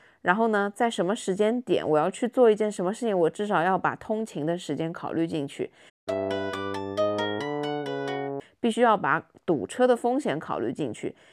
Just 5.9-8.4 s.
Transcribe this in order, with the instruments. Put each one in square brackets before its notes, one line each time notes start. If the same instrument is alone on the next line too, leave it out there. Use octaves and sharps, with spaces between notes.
[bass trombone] G2 [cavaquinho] E5
[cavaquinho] B4
[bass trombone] G2 [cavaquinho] D6
[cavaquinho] A5
[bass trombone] G#2 [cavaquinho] D#5
[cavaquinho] A#4
[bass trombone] D3 [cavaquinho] B5
[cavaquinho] F#5
[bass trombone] C#3 [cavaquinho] B4
[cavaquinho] F#4